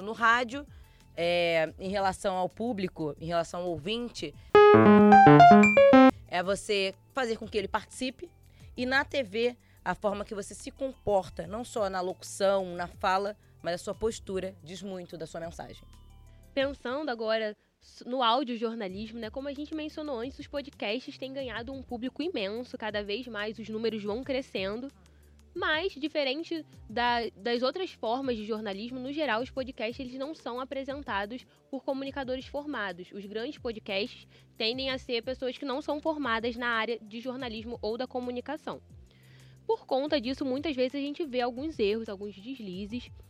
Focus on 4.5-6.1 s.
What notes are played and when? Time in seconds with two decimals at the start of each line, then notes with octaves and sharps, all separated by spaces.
4.55 G#4
4.74 A2
4.86 G#3
4.99 G#3
5.12 G5
5.26 D3
5.40 F5
5.51 G#3
5.63 D7
5.77 C#5
5.93 C4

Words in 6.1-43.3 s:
é você fazer com que ele participe. E na TV, a forma que você se comporta, não só na locução, na fala, mas a sua postura, diz muito da sua mensagem. Pensando agora no audiojornalismo, né? Como a gente mencionou antes, os podcasts têm ganhado um público imenso, cada vez mais os números vão crescendo. Mas, diferente da, das outras formas de jornalismo, no geral, os podcasts eles não são apresentados por comunicadores formados. Os grandes podcasts tendem a ser pessoas que não são formadas na área de jornalismo ou da comunicação. Por conta disso, muitas vezes a gente vê alguns erros, alguns deslizes,